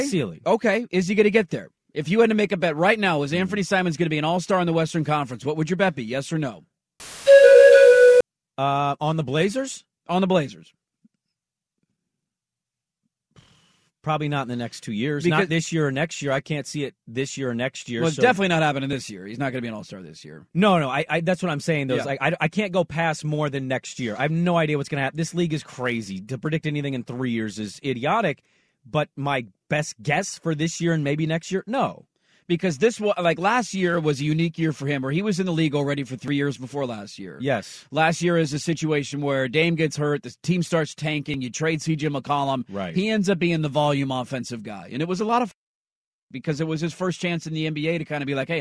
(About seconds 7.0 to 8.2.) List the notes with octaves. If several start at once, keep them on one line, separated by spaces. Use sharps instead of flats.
C#5
B4
C#5
B4